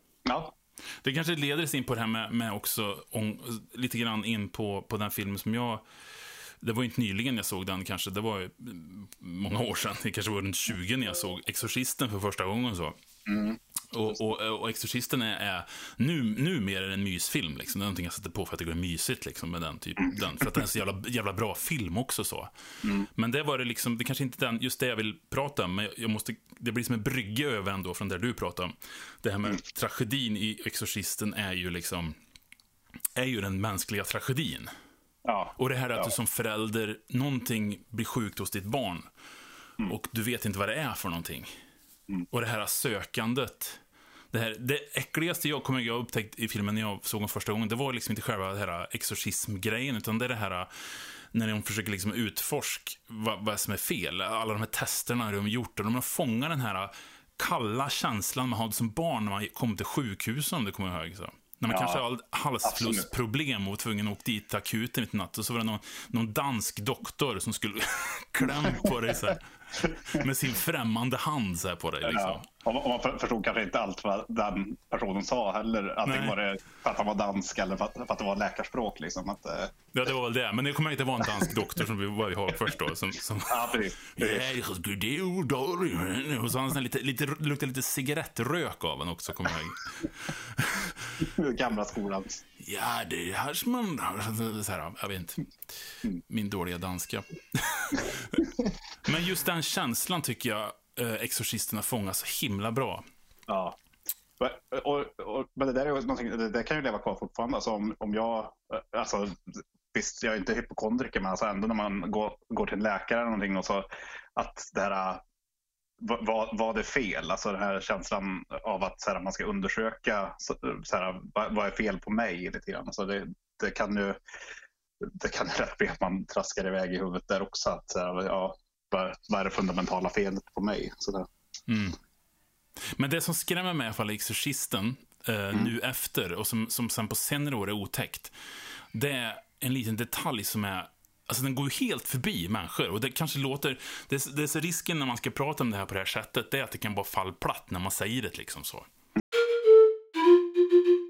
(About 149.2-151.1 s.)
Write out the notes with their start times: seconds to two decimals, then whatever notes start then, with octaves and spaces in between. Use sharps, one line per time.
149.33 A#4
149.48 A#4
149.63 A4
150.15 E4
150.23 F4
150.55 F4
150.69 F4
150.85 F4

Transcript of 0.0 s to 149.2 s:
ja. det kanske leder oss in på det här med, med också, ång, lite grann in på, på den filmen som jag det var inte nyligen jag såg den kanske, det var många år sedan. Det kanske var runt 20 när jag såg Exorcisten för första gången. så. Och, och, och Exorcisten är, är nu, numera en mysfilm. Liksom. Det är någonting jag sätter på för att det går mysigt liksom, med den typen. Den, för att det är en så jävla, jävla bra film också. så. Men det var det liksom, det kanske inte den, just det jag vill prata om, men jag måste, det blir som en brygga över ändå från det du pratade om. Det här med tragedin i Exorcisten är ju liksom, är ju den mänskliga tragedin. Ja. Och det här att Ja. du som förälder, någonting blir sjukt hos ditt barn. Och du vet inte vad det är för någonting. Och det här sökandet. Det, här, det äckligaste jag kommer jag upptäckt i filmen när jag såg den första gången, det var liksom inte själva det här exorcismgrejen, utan det är det här när de försöker liksom utforska vad, vad som är fel. Alla de här testerna de har gjort, och de har fångat den här kalla känslan man hade som barn när man kom till sjukhuset, om du kommer ihåg. Så. När man Ja, kanske har halsflussproblem och var tvungen att åka dit till akuten mitt i natt. Och så var det någon, någon dansk doktor som skulle klämma på dig så här, med sin främmande hand så här på dig. Liksom. Ja. Och man för- förstod kanske inte allt vad den personen sa heller. Antingen var det för att han var dansk eller för att, för att det var läkarspråk. Liksom. Att, eh, Ja, det var väl det. Men det kommer inte vara en dansk doktor som vi var i Hagfors då. Som, som... ja, precis. är. Och så han här lite, lite, luktar lite cigarettrök av en också, kommer jag ihåg. Gamla skolan. Ja, det hörs man. Så här, jag vet inte. Min dåliga danska. Men just den känslan tycker jag eh, Exorcisterna fångar så himla bra. Ja. Och, och, och, men det där är någonting, det, det kan ju leva kvar fortfarande. Alltså om, om jag, eh, alltså, visst, jag är inte hypokondriker, men alltså ändå när man går, går till en läkare eller någonting och så att det här eh, vad- vad var det fel? Alltså den här känslan av att så här, man ska undersöka så, så här, vad, vad är fel på mig lite grann. Alltså det, det kan ju det kan ju rätt bli att man traskar iväg i huvudet där också. Att, så här, ja, vad, vad är det fundamentala felet på mig? Så där. Men det som skrämmer mig i alla fall i Exorcisten, eh, nu efter, och som, som sen på senare år är otäckt, det är en liten detalj som är Alltså den går ju helt förbi människor och det kanske låter... Det det är risken när man ska prata om det här på det här sättet, det är att det kan bara falla platt när man säger det liksom så.